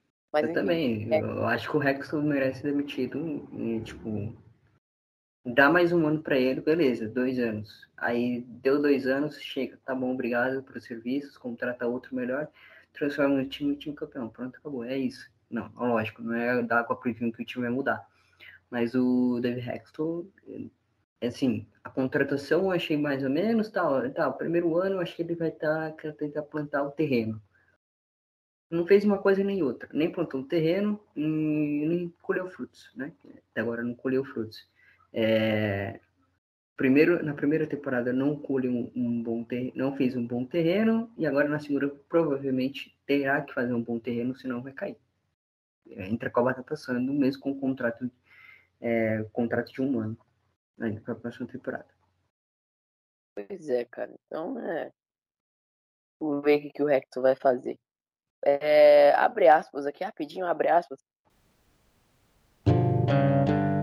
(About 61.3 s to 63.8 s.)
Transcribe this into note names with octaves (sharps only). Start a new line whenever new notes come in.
G2 B2 D3 F3
G2 C#3
G2 D3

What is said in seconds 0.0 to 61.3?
Mas eu enfim, também, é. eu acho que o Rexon merece ser demitido e, tipo, dá mais um ano pra ele, beleza, dois anos. Aí deu dois anos, chega, tá bom, obrigado pelos serviços, contrata outro melhor, transforma o time em time campeão, pronto, acabou, é isso. Não, lógico, não é dar água pro vinho que o time vai mudar. Mas o David Hexton, é assim, a contratação eu achei mais ou menos, tal, tá, o primeiro ano eu acho que ele vai tá, quer tentar plantar o terreno não fez uma coisa nem outra, nem plantou um terreno, nem, nem colheu frutos, né? Até agora não colheu frutos. É, primeiro, na primeira temporada não colheu um, um bom terreno, não fez um bom terreno, e agora na segunda provavelmente terá que fazer um bom terreno, senão vai cair. É, entra com a batata assando, mesmo com o contrato, é, contrato de um ano, ainda para a próxima temporada. Pois é, cara. Então, é. Vamos ver o que, que o Hector vai fazer. É, abre aspas aqui, rapidinho, abre aspas.